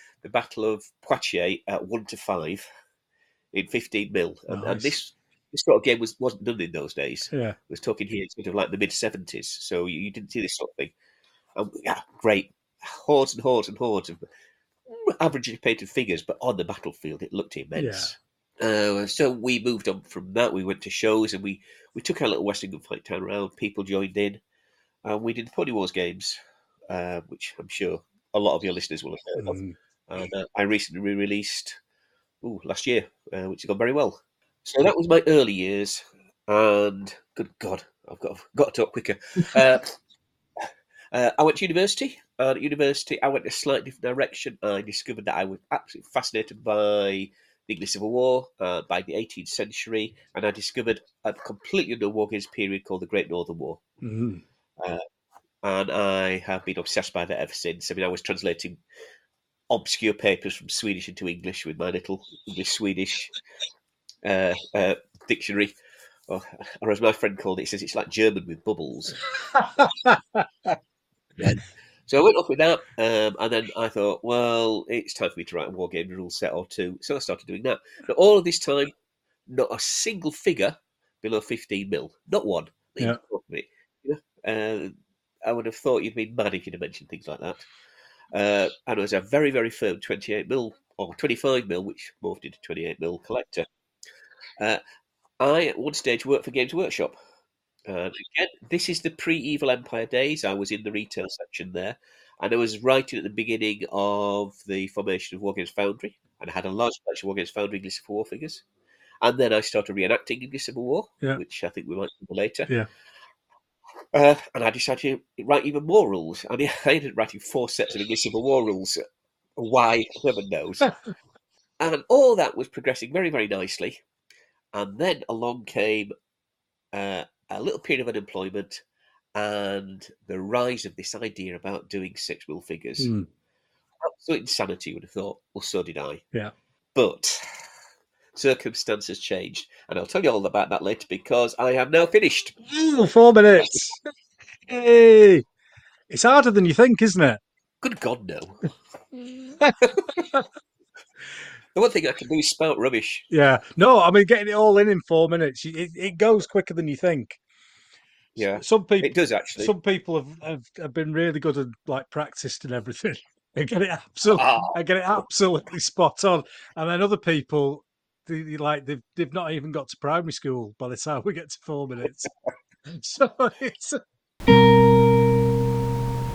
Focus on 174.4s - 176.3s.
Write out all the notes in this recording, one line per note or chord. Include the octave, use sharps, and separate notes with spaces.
B2 G3 C4 A#4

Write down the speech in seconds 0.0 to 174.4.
the Battle of Poitiers at one to five in fifteen mil, and, and this this sort of game was wasn't done in those days. Yeah. was talking here sort of like the mid seventies, so you, you didn't see this sort of thing. And yeah, great hordes and hordes and hordes of averagely painted figures, but on the battlefield it looked immense. Uh, so we moved on from that. We went to shows and we, we took our little Western Gunfight town around. People joined in, and we did the Pony Wars games, uh, which I'm sure a lot of your listeners will have heard of. Mm. And uh, I recently re-released ooh, last year, uh, which has gone very well. So that was my early years, and good God, I've got got to talk quicker. Uh, uh, I went to university, and at university I went a slightly different direction. I discovered that I was absolutely fascinated by the English Civil War, uh, by the 18th century, and I discovered a completely new war games period called the Great Northern War Mm. and I have been obsessed by that ever since. I mean, I was translating obscure papers from Swedish into English with my little English Swedish uh, uh, dictionary, or, or as my friend called it, he says it's like German with bubbles. So I went off with that, um, and then I thought, well, it's time for me to write a war game rule set or two. So I started doing that. But all of this time, not a single figure below 15 mil, not one. Yeah. talk of it. You know, uh, I would have thought you'd been mad if you'd have mentioned things like that. Uh, and I was a very, very firm 28 mil or 25 mil, which morphed into 28 mil collector. Uh, I, at one stage, worked for Games Workshop. Uh, again, this is the pre-Evil Empire days. I was in the retail section there, and I was writing at the beginning of the formation of Wargames Foundry, and I had a large collection of Wargames Foundry English for War figures. And then I started reenacting English Civil War, Yeah. which I think we might cover later. Yeah. Uh, and I decided to write even more rules. I mean, I ended up writing four sets of English Civil War rules. Why? Heaven knows. and all that was progressing very, very nicely. And then along came uh, a little period of unemployment and the rise of this idea about doing six wheel figures. Hmm. Absolute insanity, you would have thought. Well, so did I. Yeah. But circumstances changed. And I'll tell you all about that later because I have now finished. Ooh, four minutes. Hey, it's harder than you think, isn't it? Good God, no. The one thing I can do is spout rubbish. Yeah. No, I mean getting it all in in four minutes. It, it goes quicker than you think. Yeah. Some people, It does actually. some people have, have, have been really good at like practiced and everything. They get it absolutely, Ah, I get it absolutely spot on. And then other people, like they've they've not even got to primary school by the time we get to four minutes. so it's a,